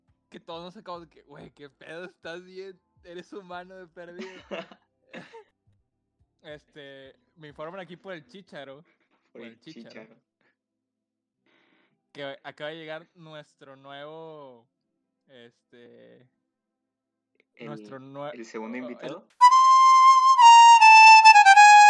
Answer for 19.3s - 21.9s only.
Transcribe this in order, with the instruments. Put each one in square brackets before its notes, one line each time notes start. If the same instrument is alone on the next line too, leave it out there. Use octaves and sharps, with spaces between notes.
[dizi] B5
C6
B5
A#5
A5
A5
G#5
G5
G#5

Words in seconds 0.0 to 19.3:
que todos nos acabamos de que, güey, qué pedo, estás bien eres humano de perdido. este, me informan aquí por el chicharo. Por, el chicharo. Que acaba de llegar nuestro nuevo. Este. El, nuestro nuevo. ¿El segundo invitado?